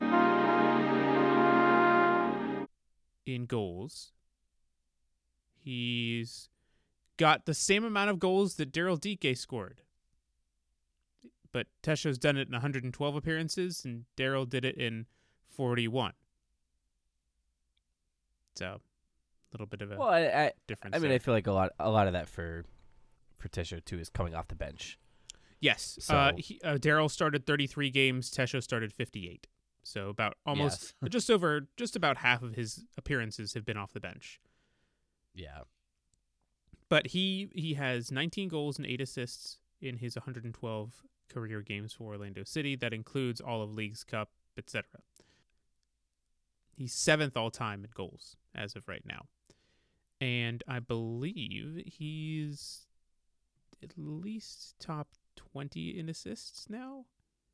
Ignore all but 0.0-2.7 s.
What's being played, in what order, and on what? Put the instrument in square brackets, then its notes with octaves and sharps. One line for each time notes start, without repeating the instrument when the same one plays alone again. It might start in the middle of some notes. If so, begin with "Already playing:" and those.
Already playing: [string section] C#3 G3 A#3 D#4 G#4
[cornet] F4
F4
F4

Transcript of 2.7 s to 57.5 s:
in goals. He's got the same amount of goals that Daryl Dike scored but Tesho's done it in 112 appearances, and Daryl did it in 41. So, a little bit of a Well, I I, difference. I mean, there. I feel like a lot a lot of that for for Tesho too is coming off the bench. yes, so- uh, uh, Daryl started 33 games. Tesho started 58. So about almost just over just about half of his appearances have been off the bench. Yeah. But he he has 19 goals and 8 assists in his 112 career games for Orlando City. That includes all of Leagues Cup, etc. He's seventh all time in goals as of right now. And I believe he's at least top 20 in assists now.